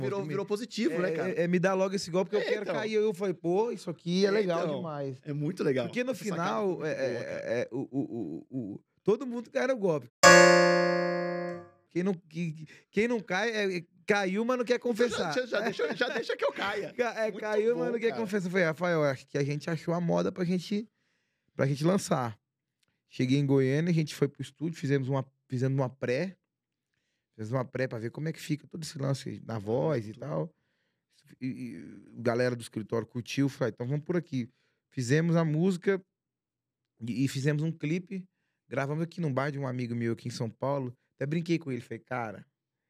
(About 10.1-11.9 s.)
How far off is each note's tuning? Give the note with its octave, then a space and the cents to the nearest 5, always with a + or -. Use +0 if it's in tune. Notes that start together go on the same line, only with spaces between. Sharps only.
F3 +0 D4 +0 C#5 +0